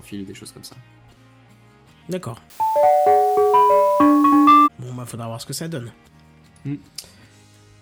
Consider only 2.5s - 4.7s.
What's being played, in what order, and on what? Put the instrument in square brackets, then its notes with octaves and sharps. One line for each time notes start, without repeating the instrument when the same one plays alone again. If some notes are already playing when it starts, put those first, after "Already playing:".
[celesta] A5
D5
F#5
G#4 F#5
G#4
B5
D5
D4 C#6
C#6
D4
D6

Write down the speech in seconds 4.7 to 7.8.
Bon, bah faudra voir ce que ça donne. Hmm.